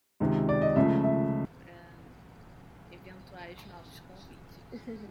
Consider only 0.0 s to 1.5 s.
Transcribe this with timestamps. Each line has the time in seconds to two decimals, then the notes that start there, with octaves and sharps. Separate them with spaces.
0.20 C#2 C3 D#3 G#3
0.49 D5
0.62 D#5
0.76 C#2 C#3 F3 A3 E5
1.04 E5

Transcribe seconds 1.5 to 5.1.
para eventuais novos convites.